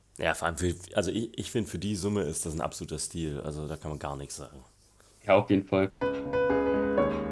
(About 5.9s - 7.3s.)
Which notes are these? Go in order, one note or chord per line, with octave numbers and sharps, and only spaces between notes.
C#2 B4
C#3
B4
C#2 G#4
B4
G#3
B4
D#2 C#5